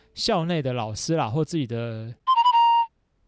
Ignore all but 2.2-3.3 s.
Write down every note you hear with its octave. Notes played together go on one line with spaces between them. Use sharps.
C6
A#5
B5
A#5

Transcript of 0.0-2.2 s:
校内的老师啦，或自己的。